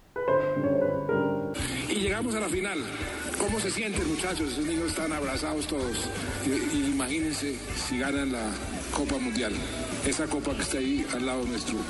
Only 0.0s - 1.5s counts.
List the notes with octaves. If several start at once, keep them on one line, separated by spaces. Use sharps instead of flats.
B4
G1 C5
F#2 D3 G3
C#5
C5
G1 B4
F#2 D3 G3 A#4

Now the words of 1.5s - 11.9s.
Y llegamos a la final. ¿Cómo se sienten, muchachos? Esos niños están abrazados todos. Y, imagínense si ganan la Copa Mundial. Esa copa que está ahí al lado nuestro.